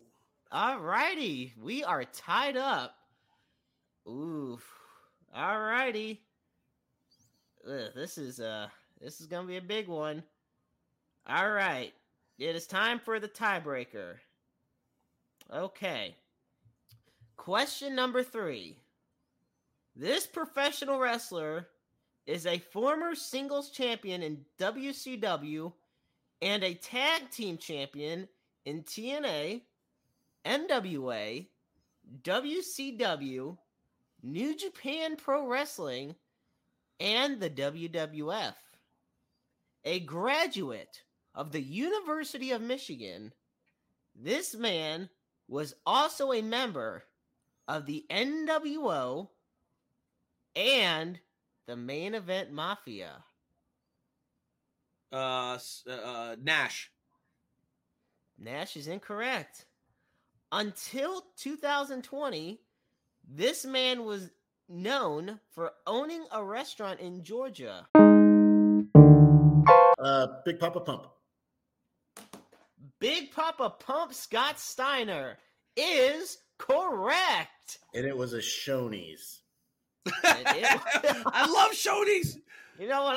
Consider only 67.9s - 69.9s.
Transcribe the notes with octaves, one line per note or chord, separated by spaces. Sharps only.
G#3 D#4
D2 D3 D#3
B4 C5 F5 A5 C6 C#6